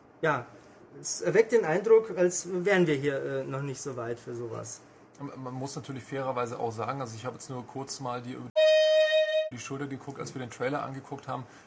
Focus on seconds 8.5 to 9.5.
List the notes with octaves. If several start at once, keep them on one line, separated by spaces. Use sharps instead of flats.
D#5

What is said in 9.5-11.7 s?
die Schulter geguckt, als wir den Trailer angeguckt haben.